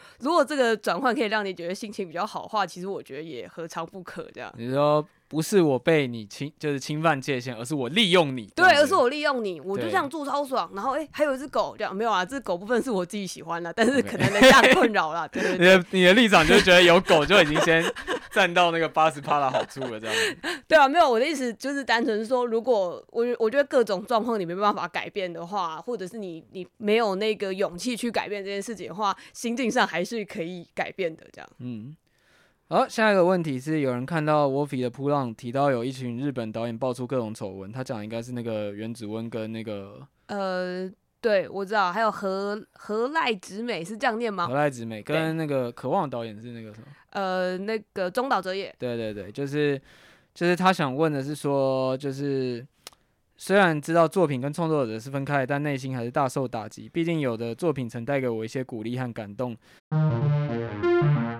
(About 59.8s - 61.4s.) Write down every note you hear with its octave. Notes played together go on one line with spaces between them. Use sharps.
D#3
A#2
D3
A#2
G#2
F4
D3
A#2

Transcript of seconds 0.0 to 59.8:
如果这个转换可以让你觉得心情比较好的话，其实我觉得也何尝不可这样。你说。不是我被你侵，就是侵犯界限，而是我利用你。对，而是我利用你，我就这样做超爽。然后，哎、欸，还有一只狗，这样没有啊？这狗部分是我自己喜欢的， 但是可能人家困扰了。对，对，对，你的你的立场就觉得有狗就已经先占到那个八十趴的好处了，这样。对啊，没有，我的意思就是单纯说，如果我我觉得各种状况你没办法改变的话，或者是你你没有那个勇气去改变这件事情的话，心境上还是可以改变的，这样。嗯。好，下一个问题是，有人看到 Wolfie 的噗浪提到有一群日本导演爆出各种丑闻，他讲应该是那个原子温跟那个呃，对我知道，还有何何赖直美是这样念吗？河濑直美跟那个渴望导演是那个什么？呃，那个中岛哲也。对对对，就是就是他想问的是说，就是虽然知道作品跟创作者是分开，但内心还是大受打击。毕竟有的作品曾带给我一些鼓励和感动。